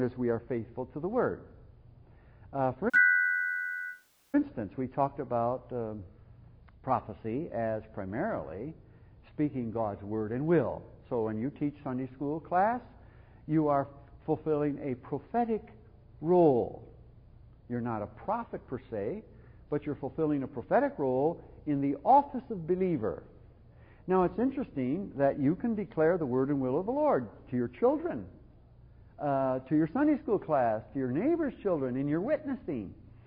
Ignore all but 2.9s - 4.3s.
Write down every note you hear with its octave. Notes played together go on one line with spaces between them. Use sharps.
F#6 G6 B6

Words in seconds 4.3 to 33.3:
instance, we talked about um, prophecy as primarily speaking God's word and will. So when you teach Sunday school class, you are fulfilling a prophetic role. You're not a prophet per se, but you're fulfilling a prophetic role in the office of believer. Now, it's interesting that you can declare the word and will of the Lord to your children, uh, to your Sunday school class, to your neighbor's children, in your witnessing.